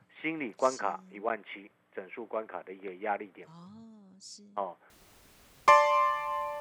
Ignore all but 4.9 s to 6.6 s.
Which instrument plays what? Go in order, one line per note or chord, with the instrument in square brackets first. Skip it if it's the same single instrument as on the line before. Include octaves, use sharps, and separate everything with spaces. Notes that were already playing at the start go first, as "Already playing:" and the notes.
[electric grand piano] D5 A5 C6 D6